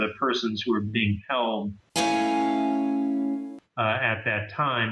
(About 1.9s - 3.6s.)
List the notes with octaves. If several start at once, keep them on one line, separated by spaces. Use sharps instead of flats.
A3 C#4 E4 C#5 F5 G#5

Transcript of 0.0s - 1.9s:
the persons who were being held